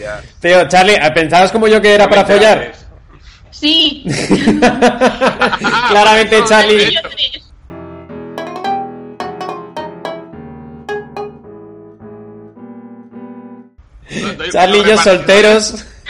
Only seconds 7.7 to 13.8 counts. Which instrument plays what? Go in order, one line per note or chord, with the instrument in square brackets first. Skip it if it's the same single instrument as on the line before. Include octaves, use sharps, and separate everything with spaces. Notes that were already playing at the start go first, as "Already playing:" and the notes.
Already playing: [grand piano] F2 C3 E3
E2 B2 G#3
[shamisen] E4
F4
F#4
[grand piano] E2 B2 G#3 [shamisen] G4
[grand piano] E2 C3 F3 G#3 [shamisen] F#4
[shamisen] F#4
F4
[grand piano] E2 C3 F3 G#3 [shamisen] D#4
[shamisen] E4
[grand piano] E1 D#2 C#3
[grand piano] E1 D#2 C#3 [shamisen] G#4
[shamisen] G#4
[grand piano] A1 A2 E3 G#3
A1 A2 E3 G#3
A#2 G3 B3
A#2 G3 B3